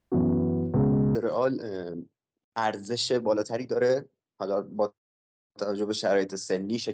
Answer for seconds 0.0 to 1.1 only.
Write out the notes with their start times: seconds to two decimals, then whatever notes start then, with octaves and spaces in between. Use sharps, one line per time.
0.12 F#2 E3 B3 F#4
0.74 C#2 B2 G#3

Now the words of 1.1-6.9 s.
رئال ارزش بالاتری داره. حالا با توجه به شرایط سنیشه